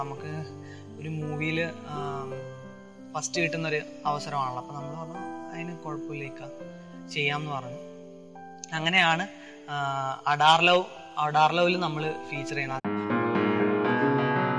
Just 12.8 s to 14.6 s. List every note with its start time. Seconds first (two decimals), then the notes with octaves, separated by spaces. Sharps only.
12.85 G#2
13.10 A#2
13.35 G#2
13.60 G#2
13.84 B2
14.01 C#3
14.18 B2
14.36 F#3